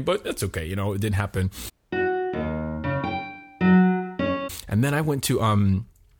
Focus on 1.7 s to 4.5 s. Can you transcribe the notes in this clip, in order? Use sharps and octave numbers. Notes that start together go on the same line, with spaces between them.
F#4
D#2
C#3
G5
F#3
C#4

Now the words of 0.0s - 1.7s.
But that's okay. You know, it didn't happen.